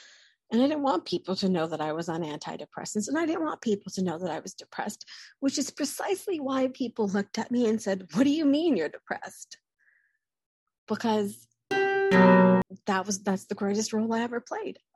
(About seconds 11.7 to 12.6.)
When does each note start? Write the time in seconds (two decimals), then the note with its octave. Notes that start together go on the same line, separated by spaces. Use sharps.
11.71 G4
12.11 B2 F#3 A#3